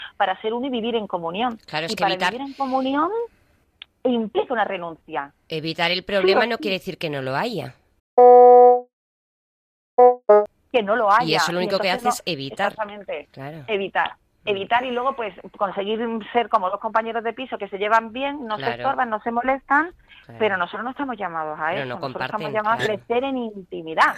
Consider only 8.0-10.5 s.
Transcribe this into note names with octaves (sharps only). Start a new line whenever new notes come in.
B3
B3
G#3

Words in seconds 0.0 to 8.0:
para ser uno y vivir en comunión. Claro, es y que para evitar- vivir en comunión implica una renuncia. Evitar el problema Sí, no sí. quiere decir que no lo haya.